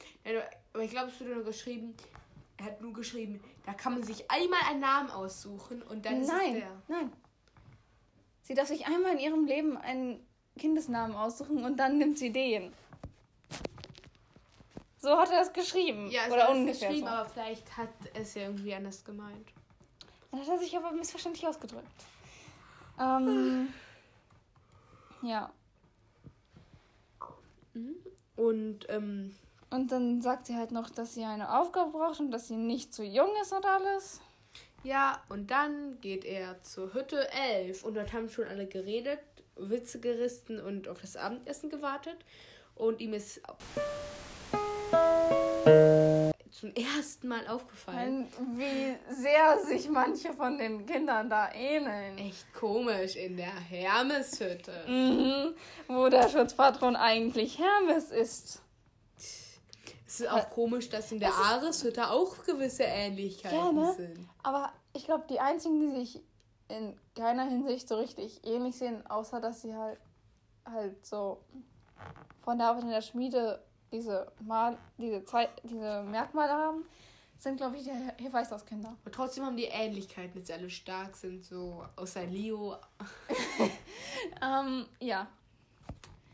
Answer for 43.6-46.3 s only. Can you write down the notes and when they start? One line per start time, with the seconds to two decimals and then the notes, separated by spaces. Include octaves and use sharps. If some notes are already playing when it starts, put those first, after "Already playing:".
43.77 D5
44.53 G#4
44.93 E4
45.31 C#5
45.66 D#3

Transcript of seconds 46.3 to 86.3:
zum ersten Mal aufgefallen. Wie sehr sich manche von den Kindern da ähneln. Echt komisch in der Hermeshütte. Mhm, wo der Schutzpatron eigentlich Hermes ist. Es ist auch komisch, dass in der Areshütte auch gewisse Ähnlichkeiten Ja, ne? sind. Aber ich glaube, die einzigen, die sich in keiner Hinsicht so richtig ähnlich sehen, außer dass sie halt halt so von der Arbeit in der Schmiede diese Mal diese Zeit diese Merkmale haben, sind glaube ich die Hefeistauskinder. Und trotzdem haben die Ähnlichkeiten, dass sie alle stark sind, so außer Leo. Ähm, ja.